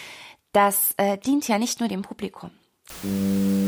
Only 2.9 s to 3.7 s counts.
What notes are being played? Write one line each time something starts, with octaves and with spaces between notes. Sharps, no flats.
G2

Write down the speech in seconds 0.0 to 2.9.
Das äh, dient ja nicht nur dem Publikum.